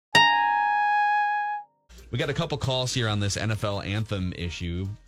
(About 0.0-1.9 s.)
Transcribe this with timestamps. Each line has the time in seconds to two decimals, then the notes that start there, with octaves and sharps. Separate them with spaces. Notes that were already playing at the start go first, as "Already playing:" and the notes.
0.15 G#5 A#5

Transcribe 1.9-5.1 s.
we got a couple calls here on this NFL anthem issue.